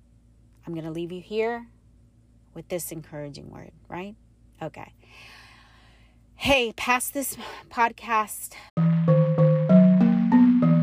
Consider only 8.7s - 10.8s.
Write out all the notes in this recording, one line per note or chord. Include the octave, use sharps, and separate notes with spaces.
E3
D#3
D#3
F#3
A#3
B3
E3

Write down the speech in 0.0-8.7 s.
I'm going to leave you here with this encouraging word, right? Okay. Hey, pass this podcast